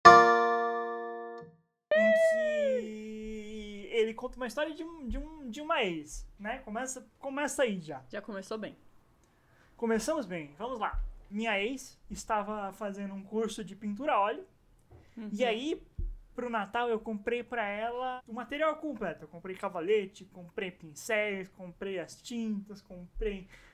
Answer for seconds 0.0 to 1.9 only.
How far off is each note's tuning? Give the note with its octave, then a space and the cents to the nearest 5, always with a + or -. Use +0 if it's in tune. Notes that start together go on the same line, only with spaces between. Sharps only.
A#3 +0 F4 +0 D5 +0